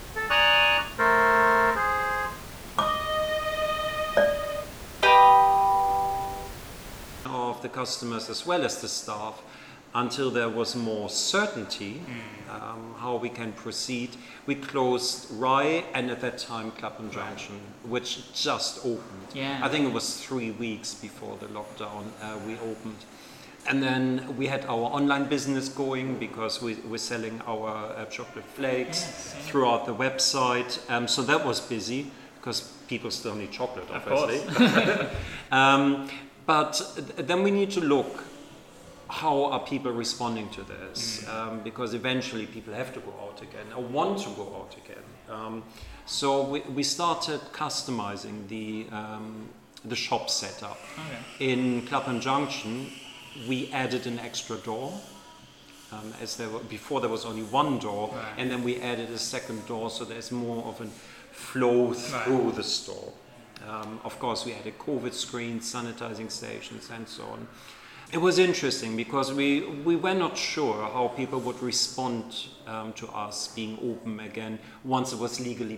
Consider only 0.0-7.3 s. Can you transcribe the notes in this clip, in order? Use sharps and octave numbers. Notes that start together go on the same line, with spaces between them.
A4
D5 G#5 A#5 C#6 D#6 F#6
A3 A4 A#4 C5
G#4 C5
D#5 D6
D5
G4 B4 D#5